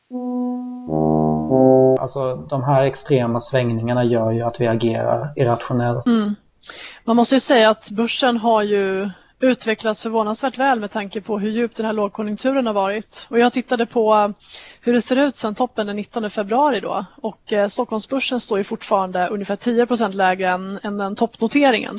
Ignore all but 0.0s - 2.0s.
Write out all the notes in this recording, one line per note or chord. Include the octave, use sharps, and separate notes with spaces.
B3
D#2
C3